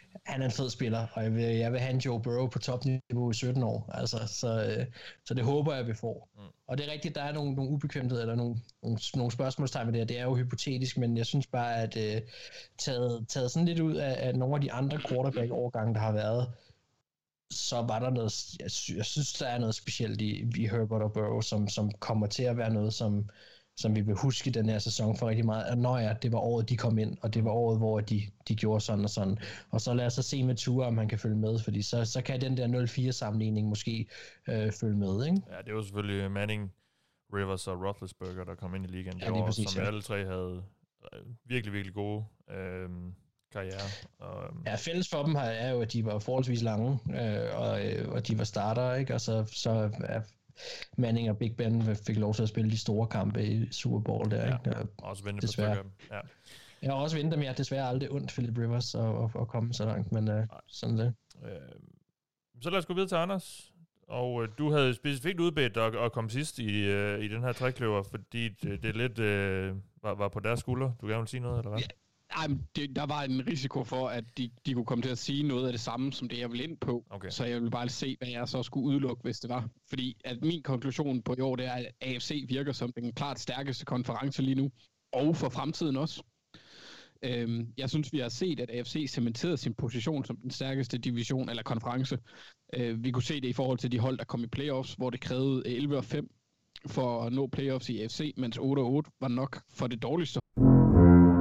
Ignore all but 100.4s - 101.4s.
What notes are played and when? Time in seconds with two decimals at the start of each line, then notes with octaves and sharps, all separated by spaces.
100.58 F1
100.92 F2